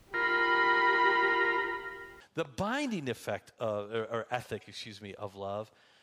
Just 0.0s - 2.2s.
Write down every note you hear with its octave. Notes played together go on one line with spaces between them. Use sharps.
F4 G4 A#4 B5